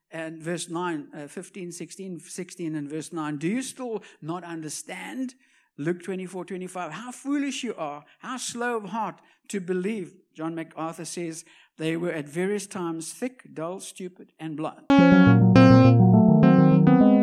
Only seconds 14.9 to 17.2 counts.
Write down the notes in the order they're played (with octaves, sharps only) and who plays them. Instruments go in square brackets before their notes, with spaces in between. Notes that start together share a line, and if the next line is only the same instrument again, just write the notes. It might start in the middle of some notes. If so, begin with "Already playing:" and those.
Already playing: [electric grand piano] C#4
[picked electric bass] F3
F#3
A#2
F#3
[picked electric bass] A#2 [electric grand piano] C4
[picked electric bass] A#2
A#2
F#3
A3
D#3
[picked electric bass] F#3 [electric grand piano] C4
[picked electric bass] D#3
F#3
[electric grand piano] B3 [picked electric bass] C4
[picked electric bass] G#3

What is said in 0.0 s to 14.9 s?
and verse 9, uh, 15, 16, 16 and verse 9. Do you still not understand? Luke 24, 25. How foolish you are. How slow of heart to believe. John MacArthur says they were at various times thick, dull, stupid, and blind.